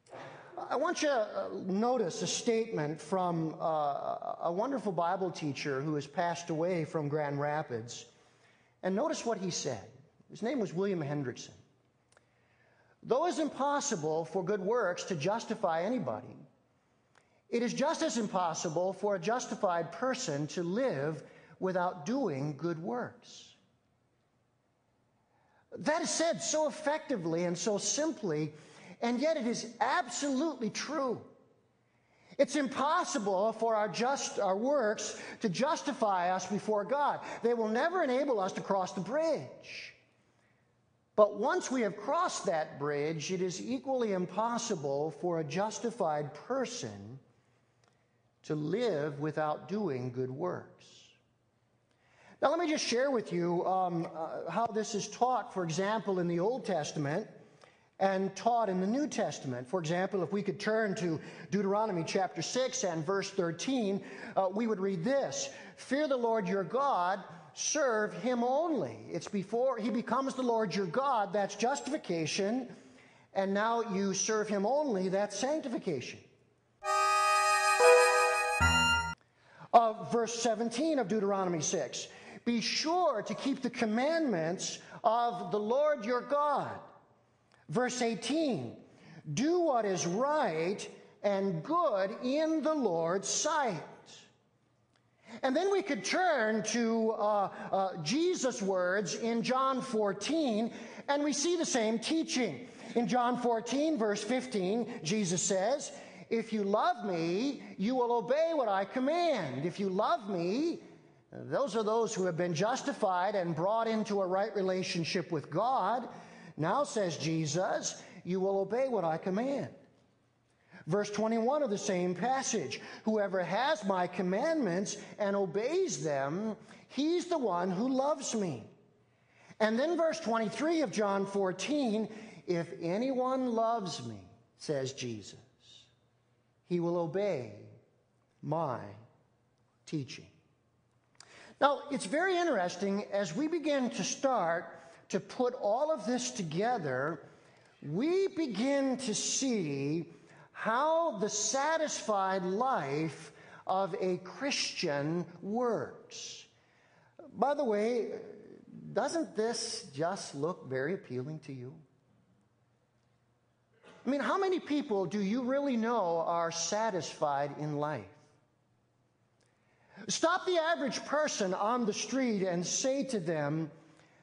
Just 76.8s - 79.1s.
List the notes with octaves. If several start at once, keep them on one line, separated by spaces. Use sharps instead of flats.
G4 D#5 G#5
B4 E5
E2 A#5 F6 B6